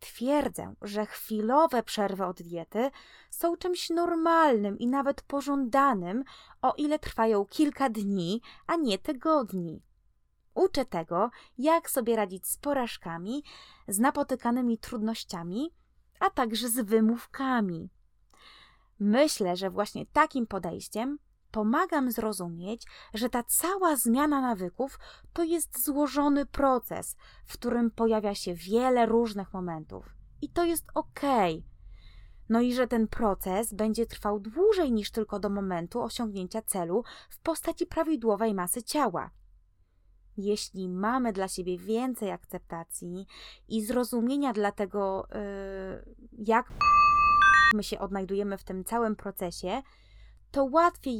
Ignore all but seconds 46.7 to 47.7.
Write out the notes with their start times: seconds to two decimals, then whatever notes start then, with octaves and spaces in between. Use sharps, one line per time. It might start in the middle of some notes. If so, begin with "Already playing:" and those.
46.81 D6
47.42 G6
47.54 A#6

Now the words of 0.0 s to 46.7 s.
twierdzę, że chwilowe przerwy od diety są czymś normalnym i nawet pożądanym, o ile trwają kilka dni, a nie tygodni. Uczę tego, jak sobie radzić z porażkami, z napotykanymi trudnościami, a także z wymówkami. Myślę, że właśnie takim podejściem pomagam zrozumieć, że ta cała zmiana nawyków to jest złożony proces, w którym pojawia się wiele różnych momentów. I to jest ok. No i że ten proces będzie trwał dłużej niż tylko do momentu osiągnięcia celu w postaci prawidłowej masy ciała. Jeśli mamy dla siebie więcej akceptacji i zrozumienia dla tego, y, jak